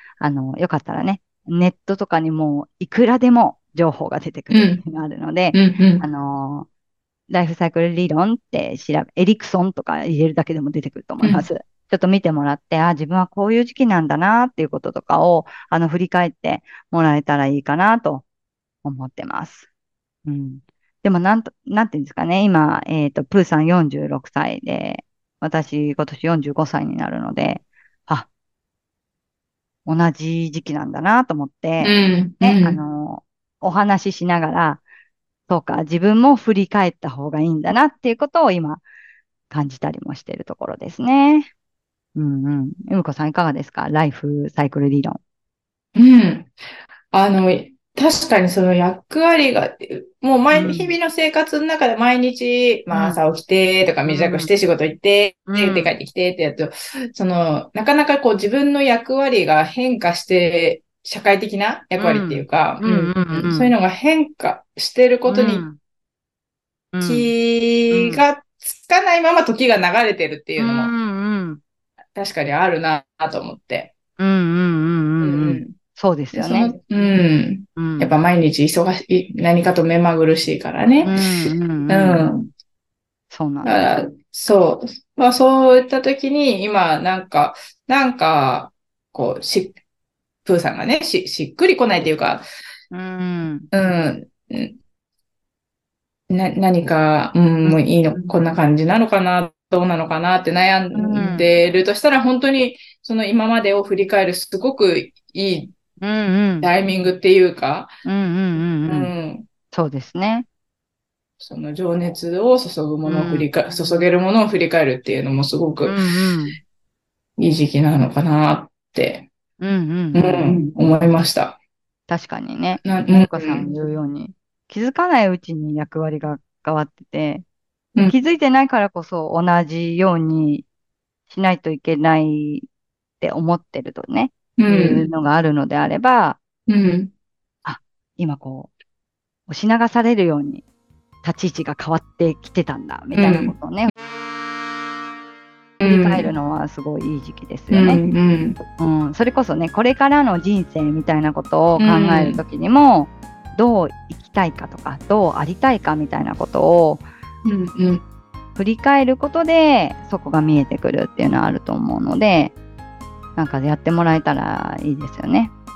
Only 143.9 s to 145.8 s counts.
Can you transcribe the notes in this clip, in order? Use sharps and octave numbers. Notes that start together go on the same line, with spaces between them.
D3 A#3